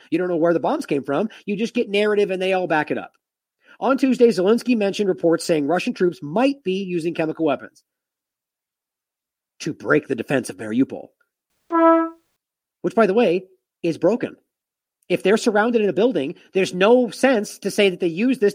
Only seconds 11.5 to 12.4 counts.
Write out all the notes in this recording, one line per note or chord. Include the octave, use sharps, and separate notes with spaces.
E4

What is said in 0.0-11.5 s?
You don't know where the bombs came from. You just get narrative and they all back it up. On Tuesday, Zelensky mentioned reports saying Russian troops might be using chemical weapons to break the defense of Mariupol,